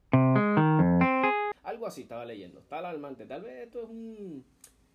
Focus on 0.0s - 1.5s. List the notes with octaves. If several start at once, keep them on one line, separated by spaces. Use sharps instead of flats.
C3
G#3
D#3
F2
C4
G#4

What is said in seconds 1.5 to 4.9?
Algo así estaba leyendo. Está alarmante. Tal vez esto es un